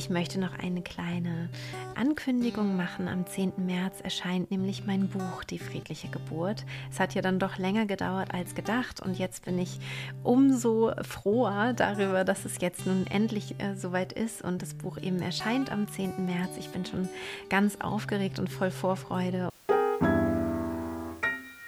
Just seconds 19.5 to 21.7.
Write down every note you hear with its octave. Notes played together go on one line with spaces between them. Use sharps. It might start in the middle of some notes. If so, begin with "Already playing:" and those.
G#4 A#4 G5
E2 G2 E4 G#6
F6 A#6 D7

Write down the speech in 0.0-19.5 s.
ich möchte noch eine kleine Ankündigung machen. Am 10. März erscheint nämlich mein Buch Die friedliche Geburt. Es hat ja dann doch länger gedauert als gedacht und jetzt bin ich umso froher darüber, dass es jetzt nun endlich äh, soweit ist und das Buch eben erscheint am 10. März. Ich bin schon ganz aufgeregt und voll Vorfreude